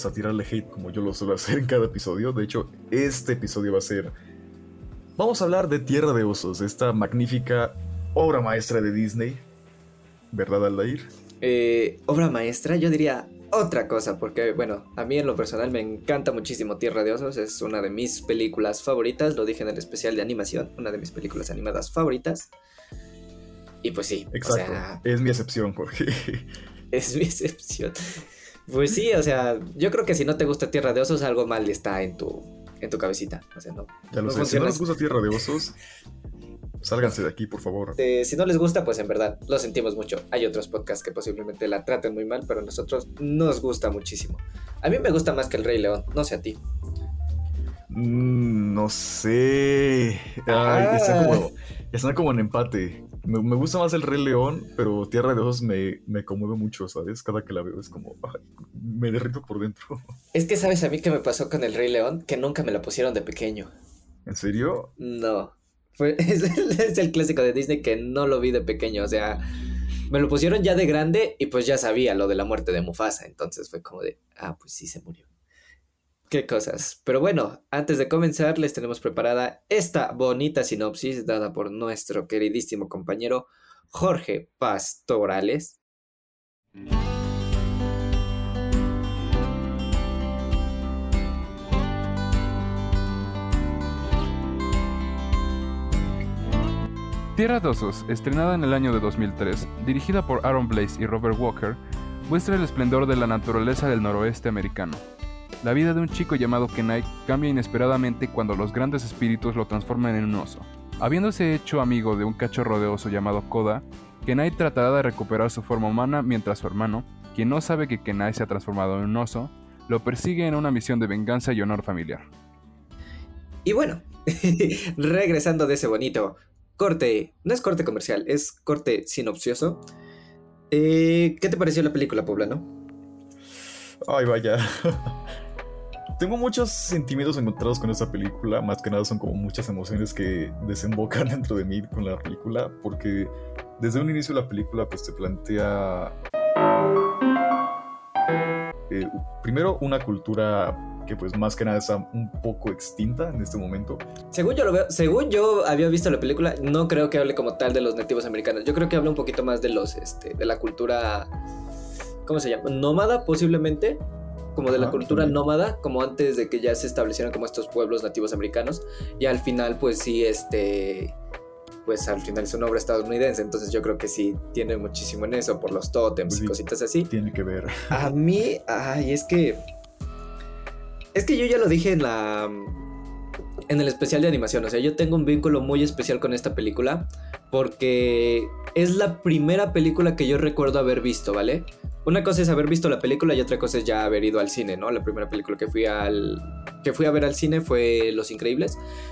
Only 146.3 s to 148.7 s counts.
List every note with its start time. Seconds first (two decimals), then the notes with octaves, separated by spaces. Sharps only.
146.34 D#5
146.56 G#1
146.78 G3
146.96 C#6
147.21 C4
147.36 F5
147.51 C#6
148.15 G5
148.28 E3